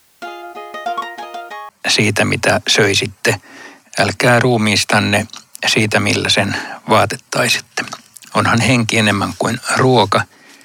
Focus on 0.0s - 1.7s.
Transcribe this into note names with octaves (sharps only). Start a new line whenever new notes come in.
F4 G#4 D#5 F5
F4 G#4 D#5
D#5
F4 A#4 D#5 F5
C#6
A#5
F4 A#4 D#5 G#5
F5
G#4 D#5 C#6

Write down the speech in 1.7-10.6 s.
siitä, mitä söisitte– Älkää ruumiistanne siitä, millä sen vaatettaisitte. Onhan henki enemmän kuin ruoka